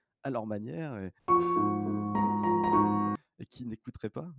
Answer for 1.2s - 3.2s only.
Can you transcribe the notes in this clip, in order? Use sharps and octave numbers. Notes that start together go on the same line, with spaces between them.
F3 C#6
G#2
G#2
G#3 A#5
F3 A#5
A#5
G#2 C#6